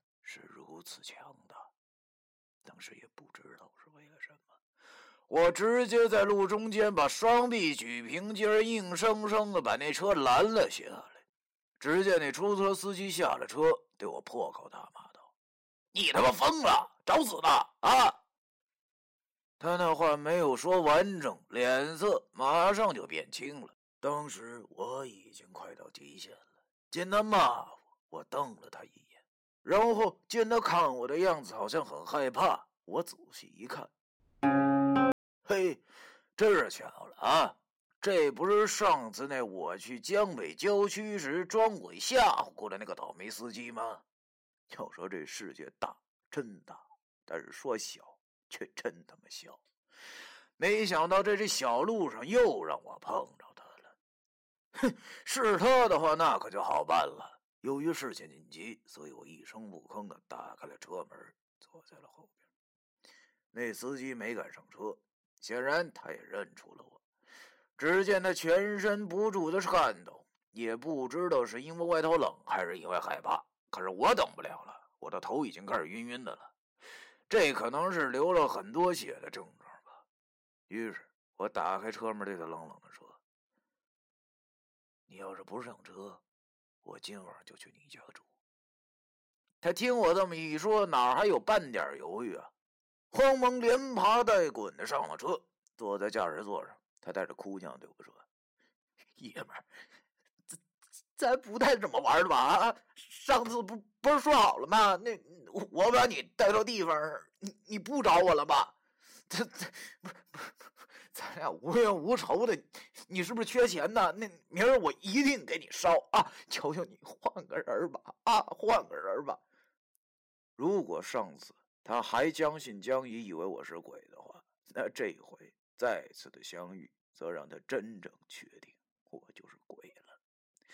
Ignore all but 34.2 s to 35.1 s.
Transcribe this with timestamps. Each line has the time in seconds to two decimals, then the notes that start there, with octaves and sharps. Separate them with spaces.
34.43 C#3
34.96 C4